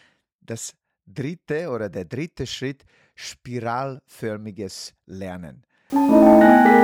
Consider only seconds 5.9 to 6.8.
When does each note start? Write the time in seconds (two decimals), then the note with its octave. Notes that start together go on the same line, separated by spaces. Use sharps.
5.92 C#4 A5
6.09 A3 D#4 E4 D#5
6.22 G5 A5
6.41 B3 G5 G#5 F#6 A#6
6.65 A3 G#4 A#4 G#5 B6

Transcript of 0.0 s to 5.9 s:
das dritte oder der dritte Schritt, spiralförmiges Lernen.